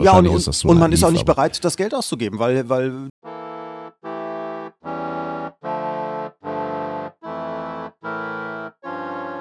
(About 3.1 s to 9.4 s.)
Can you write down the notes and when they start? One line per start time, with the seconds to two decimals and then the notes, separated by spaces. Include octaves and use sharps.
3.24 E3 A#3 E4 A4
4.03 E3 A3 E4 G4
4.83 E2 E3 G3 C#4
5.63 D3 F3 A3
6.43 G2 D3 F3 A3
7.23 F2 E3 A3 E4
8.03 A2 E3 A3 E4 A#4
8.83 G2 F3 C#4 F4 C#5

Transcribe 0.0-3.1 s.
Ja, und, das so und man ist auch nicht bereit, das Geld auszugeben, weil, weil